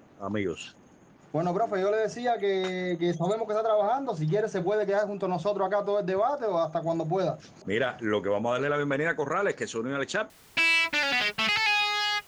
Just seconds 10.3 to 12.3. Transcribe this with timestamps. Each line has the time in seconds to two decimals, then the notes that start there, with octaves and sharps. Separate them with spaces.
10.58 E4
10.94 D4
11.03 C#4
11.12 B3
11.21 G#3
11.39 A3
11.49 G#4
11.57 A4
11.66 G#4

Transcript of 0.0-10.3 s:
amigos. Bueno, profe, yo le decía que, que, sabemos que está trabajando. Si quiere, se puede quedar junto a nosotros acá todo el debate o hasta cuando pueda. Mira, lo que vamos a darle la bienvenida a Corrales, que se unió al chat,